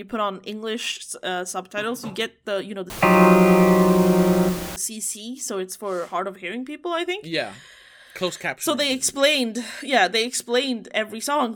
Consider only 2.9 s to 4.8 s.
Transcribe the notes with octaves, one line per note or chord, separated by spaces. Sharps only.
F3 F#3 D#4 F4 G4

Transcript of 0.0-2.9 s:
you put on English uh, subtitles, you get the you know the